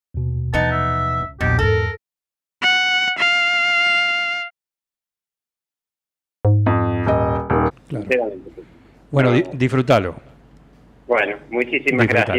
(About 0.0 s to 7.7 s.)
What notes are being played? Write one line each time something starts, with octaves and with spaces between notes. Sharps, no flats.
D#2 B2
E3 F3 B3 D#4 A5
E5
C#2
A#1 E2 B2 D4 G4
G#2 F3 A4 A#4
F#5
F5
G#2
F2
D#1 D#5
D#1 D#3